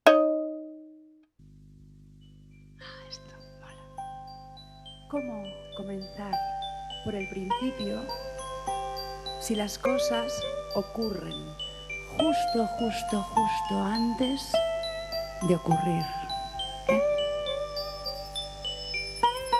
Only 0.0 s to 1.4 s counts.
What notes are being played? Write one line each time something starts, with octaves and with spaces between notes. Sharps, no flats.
D#4 C#5 D#5